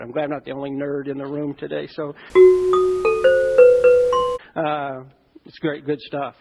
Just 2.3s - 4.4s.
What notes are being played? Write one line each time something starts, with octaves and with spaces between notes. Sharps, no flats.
F#4
D#6
A4
C5
B4
B4
C6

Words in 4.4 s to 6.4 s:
uh, it's great, good stuff.